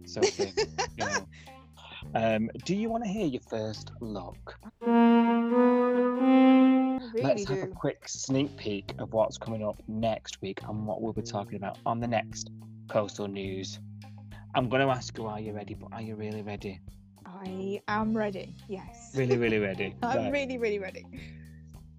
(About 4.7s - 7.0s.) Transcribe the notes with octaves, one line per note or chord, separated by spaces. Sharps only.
A#3
B3
C4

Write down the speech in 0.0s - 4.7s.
Sophie? you know. um, do you want to hear your first look?